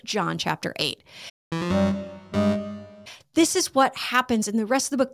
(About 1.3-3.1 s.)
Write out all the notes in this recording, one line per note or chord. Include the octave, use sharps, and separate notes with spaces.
E3
F3
F#2 F#3 G3
G2 G3 G#3